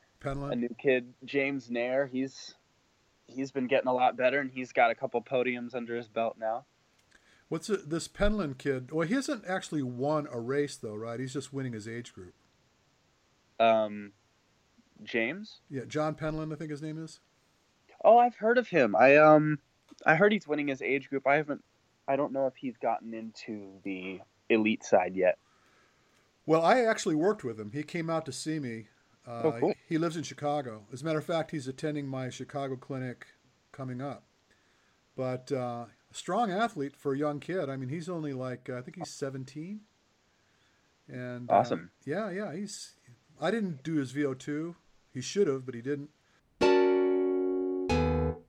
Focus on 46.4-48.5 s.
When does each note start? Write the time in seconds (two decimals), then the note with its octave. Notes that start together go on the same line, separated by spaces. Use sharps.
46.61 C#4 F#4 A#4 D5 A5
47.90 D#2 B3 A4 G#5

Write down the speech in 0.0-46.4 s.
a new kid, James Nair. He's he's been getting a lot better, and he's got a couple podiums under his belt now. What's it, this Penland kid? Well, he hasn't actually won a race though, right? He's just winning his age group. Um, James. Yeah, John Penland, I think his name is. Oh, I've heard of him. I um, I heard he's winning his age group. I haven't. I don't know if he's gotten into the elite side yet. Well, I actually worked with him. He came out to see me. Uh, Oh, cool. He lives in Chicago. As a matter of fact, he's attending my Chicago clinic coming up. But uh, a strong athlete for a young kid. I mean, he's only like uh, I think he's 17. And uh, Awesome. yeah, yeah. He's. I didn't do his VO2. He should have, but he didn't.